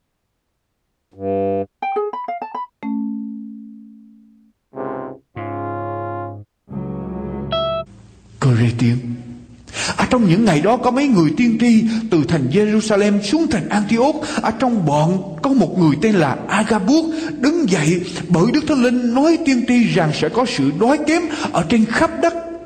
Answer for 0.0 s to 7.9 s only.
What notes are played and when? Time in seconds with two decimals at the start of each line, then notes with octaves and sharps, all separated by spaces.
1.14 G2
1.82 G5
1.96 G#4
2.13 B5
2.28 F5
2.42 A5
2.55 B5
2.83 A3 C#4
4.73 C#2 G#2 C3
5.36 G#2 C#3 C#4 F4
6.71 C#2 A2 F#3
7.52 E5